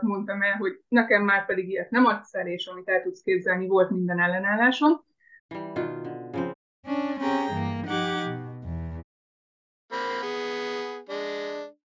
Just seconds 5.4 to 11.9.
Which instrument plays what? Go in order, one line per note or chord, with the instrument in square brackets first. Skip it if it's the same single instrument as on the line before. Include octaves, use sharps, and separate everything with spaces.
[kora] E3 G3
B2 D#3 F4
D3
C#3 F3 C4
[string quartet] C#4 D4
C4 C#4 G4 G#4 G5 A#5
G2 E3 A#3
F3 D#4 G4 F#5 D6 G#6
B2
E2
[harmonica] A#3 C4 B5
B3 G#4
G#3 D4